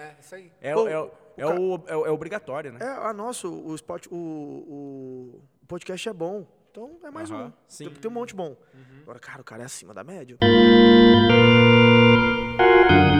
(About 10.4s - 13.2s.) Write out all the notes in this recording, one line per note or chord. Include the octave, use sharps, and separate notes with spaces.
G#2 A#3 F4 B5 G6 A6
A#2 A#4 B4 C6 D6 F6
F4 F#4 A#4 F#5 G#5 C6
F#2 D3 F#5 D#6 G6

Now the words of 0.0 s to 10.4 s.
É, isso aí. É, Pô, é, o é, o, é, o- é obrigatório, né? É, a nosso, o, spot, o, o, o podcast é bom. Então é mais Aham, um. sim. Tem, tem um monte bom. Agora, cara, o cara é acima da média.